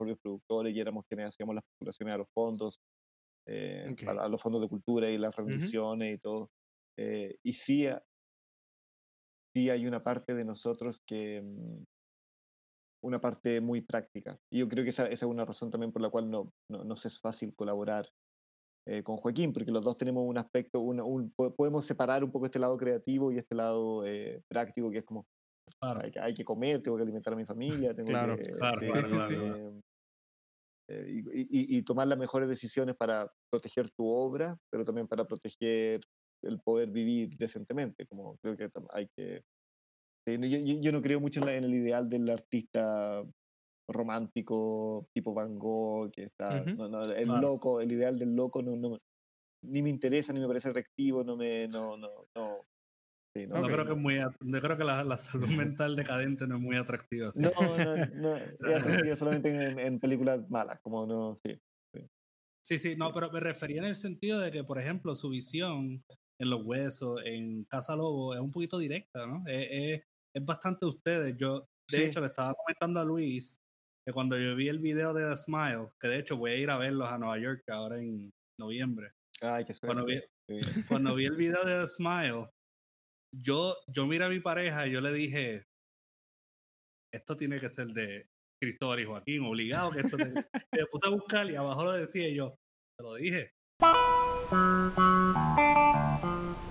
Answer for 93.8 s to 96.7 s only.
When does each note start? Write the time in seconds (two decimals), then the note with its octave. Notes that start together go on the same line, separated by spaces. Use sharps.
93.82 E4
93.94 B4
94.52 F#3
94.97 F#3
95.35 D#2
95.58 D4
95.76 D4
95.94 D2
96.23 F3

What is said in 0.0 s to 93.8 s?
propios productores y éramos quienes hacíamos las postulaciones a los fondos, eh, okay. los fondos de cultura y las rendiciones uh -huh. y todo. y sí, sí hay una parte de nosotros que mm, una parte muy práctica. Y yo creo que esa, esa, es una razón también por la cual no, no nos es fácil colaborar eh, con Joaquín, porque los dos tenemos un aspecto, un, un, podemos separar un poco este lado creativo y este lado eh, práctico, que es como, claro. hay, que, hay, que, comer, tengo que alimentar a mi familia, tengo claro, que... Claro, sí, claro, sí, sí, eh, y, y, y, tomar las mejores decisiones para proteger tu obra, pero también para proteger el poder vivir decentemente, como creo que hay que yo, yo, no creo mucho en, la, en, el ideal del artista romántico tipo Van Gogh, que está, uh -huh. no, no, el claro. loco, el ideal del loco no, no, ni me interesa, ni me parece atractivo, no me, no, no, no. Sí, no, no creo que muy, yo creo que la, la, salud mental decadente no es muy atractiva. ¿sí? No, no, no, es atractiva solamente en, en, películas malas, como no, sí, sí. Sí, sí, no, pero me refería en el sentido de que, por ejemplo, su visión en los huesos, en Casa Lobo, es un poquito directa, ¿no? Es, es, es bastante ustedes. Yo, de sí. hecho, le estaba comentando a Luis que cuando yo vi el video de The Smile, que de hecho voy a ir a verlos a Nueva York ahora en noviembre. Ay, qué cuando, vi, sí. cuando vi el video de The Smile, yo, yo miré a mi pareja y yo le dije, esto tiene que ser de Cristóbal y Joaquín, obligado que esto te... me puse a buscar y abajo lo decía y yo, te lo dije.